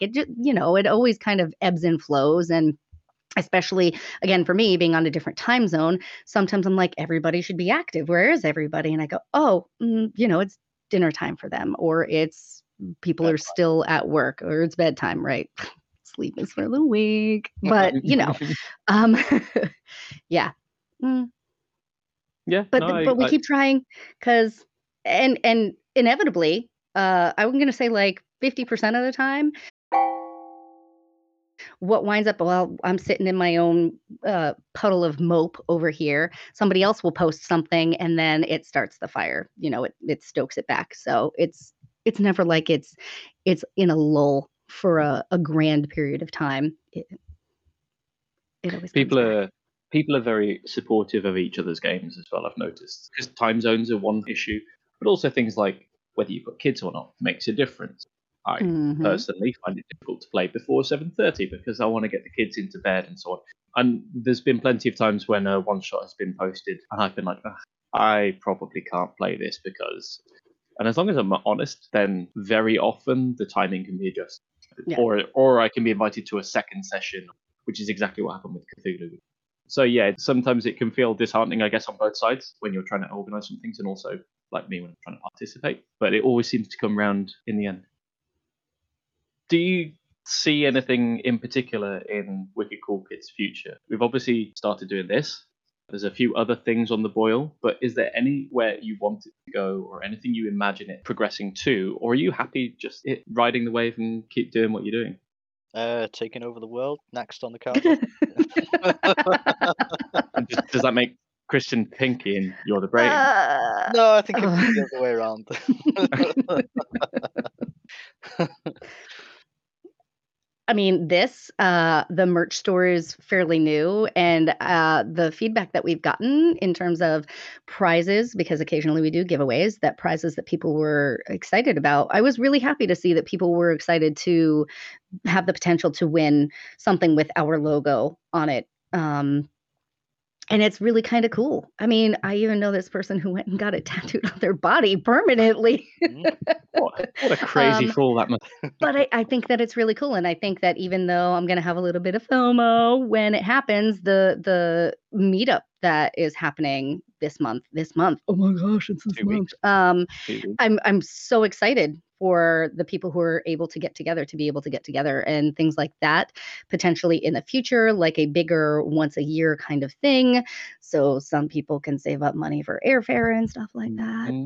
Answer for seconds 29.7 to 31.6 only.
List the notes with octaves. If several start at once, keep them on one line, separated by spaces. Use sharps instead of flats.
E4 C5 F5 G5 G#5 C#6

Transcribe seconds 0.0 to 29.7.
It just, you know, it always kind of ebbs and flows. And especially again for me being on a different time zone sometimes i'm like everybody should be active. Where is everybody? And i go oh mm, you know it's dinner time for them or it's people bedtime. are still at work or it's bedtime right? Sleep is for the weak. But you know um yeah. Mm. yeah but no, but I, we I, keep trying because and and inevitably uh i'm gonna say like 50% of the time